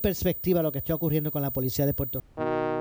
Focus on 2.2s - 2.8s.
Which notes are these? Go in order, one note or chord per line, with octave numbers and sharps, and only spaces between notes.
B2 D#3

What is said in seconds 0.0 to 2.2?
perspectiva lo que está ocurriendo con la policía de Puerto